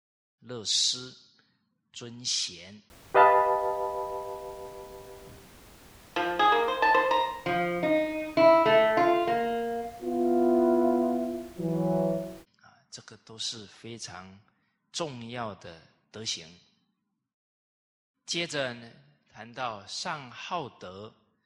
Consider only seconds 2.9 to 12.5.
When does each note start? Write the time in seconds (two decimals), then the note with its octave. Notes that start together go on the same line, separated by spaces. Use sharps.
3.14 G4 B4 D#5 F5 A5 B5
6.16 F3
6.39 G#4
6.52 A#3
6.68 C5
6.82 A5
6.94 C5
7.11 A#5
7.46 F3
7.83 D#4
8.37 E4
8.66 A3
8.97 F4
9.27 A#3
10.02 B3 E4 F4
11.57 E3 F#3